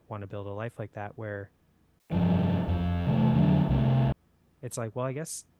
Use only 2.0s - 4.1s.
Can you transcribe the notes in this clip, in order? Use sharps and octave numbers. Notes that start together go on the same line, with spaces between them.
F1 G2 F3
F2
C3 E3 G#3 A3
F2 D3 F#3
C2 C3 A3